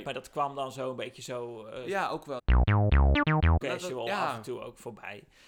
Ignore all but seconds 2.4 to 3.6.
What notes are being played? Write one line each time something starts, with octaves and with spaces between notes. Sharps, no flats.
B1
G#2
C#2
D4
D#3
E2